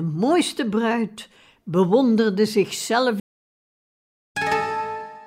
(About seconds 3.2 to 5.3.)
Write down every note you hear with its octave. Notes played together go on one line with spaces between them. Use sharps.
G#5
A4
D#5
A4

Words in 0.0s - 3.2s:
mooiste bruid, bewonderde zichzelf